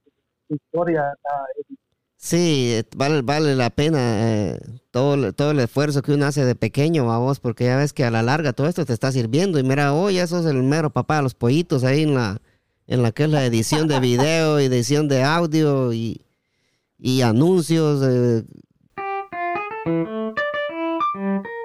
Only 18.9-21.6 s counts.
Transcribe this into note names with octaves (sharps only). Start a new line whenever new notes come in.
G4
F4
G#4
A4
E3
A3
D5
D5
E4
D6
G3
A#4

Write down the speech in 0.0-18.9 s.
historia. Sí, vale, vale la pena eh, todo, todo el esfuerzo que uno hace de pequeño, vamos, porque ya ves que a la larga todo esto te está sirviendo. Y mira, hoy eso es el mero papá de los pollitos ahí en la, en la que es la edición de video, edición de audio y, y anuncios, eh,